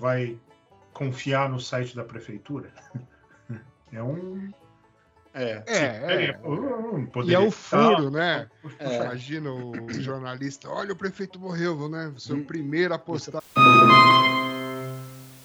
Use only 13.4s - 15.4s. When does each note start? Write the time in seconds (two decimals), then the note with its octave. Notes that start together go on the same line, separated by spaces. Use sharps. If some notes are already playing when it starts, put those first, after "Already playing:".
13.57 C3 D#6
13.66 B2
13.74 A2
13.81 B2
13.89 C3 C6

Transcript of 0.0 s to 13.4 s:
vai confiar no site da prefeitura. É um. É. É, é. um- E é o furo, né? É. Imagina o jornalista, olha o prefeito morreu, né? Você é o Hum. primeiro a postar